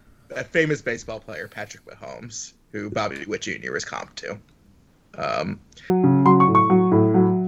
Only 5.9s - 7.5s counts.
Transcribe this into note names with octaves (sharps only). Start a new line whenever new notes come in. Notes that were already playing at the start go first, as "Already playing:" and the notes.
Already playing: F#3
C#3
F#3 C6
C#6
A2
C#6
F#3
A2
F#3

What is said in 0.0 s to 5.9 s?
That famous baseball player, Patrick Mahomes, who Bobby Witt Jr. was comped to. Um,